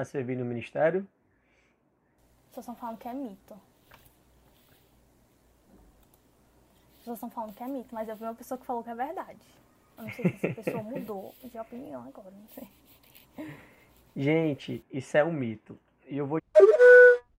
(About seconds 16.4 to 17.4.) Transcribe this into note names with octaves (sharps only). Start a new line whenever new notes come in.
D#5
G4
A4
D#5
B4